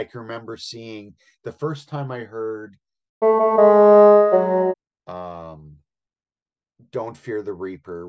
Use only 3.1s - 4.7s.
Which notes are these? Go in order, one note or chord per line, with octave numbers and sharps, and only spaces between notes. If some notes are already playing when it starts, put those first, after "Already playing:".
A3
A3
G#3
F#3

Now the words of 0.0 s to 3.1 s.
can remember seeing the first time I heard